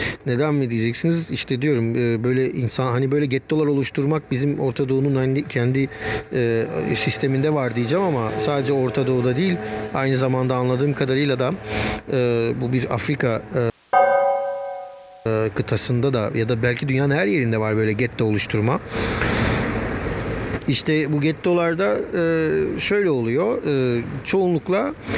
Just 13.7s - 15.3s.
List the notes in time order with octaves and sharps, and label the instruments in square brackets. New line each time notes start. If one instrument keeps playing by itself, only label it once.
[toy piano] C5 C#5 F#5 G5 B5 D#6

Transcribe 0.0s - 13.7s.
Neden mi diyeceksiniz? İşte diyorum böyle insan hani böyle gettolar oluşturmak bizim Orta Doğu'nun hani kendi sisteminde var diyeceğim ama sadece Orta Doğu'da değil aynı zamanda anladığım kadarıyla da bu bir Afrika